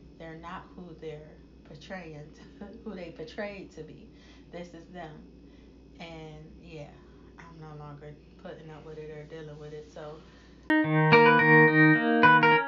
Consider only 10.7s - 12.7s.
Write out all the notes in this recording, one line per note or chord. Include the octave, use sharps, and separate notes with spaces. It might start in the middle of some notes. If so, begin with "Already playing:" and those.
Already playing: D#4
D#3
A#3 A#4
B4
D#3 A#4
D#4
A#3
D#3 B4
A#4
C#4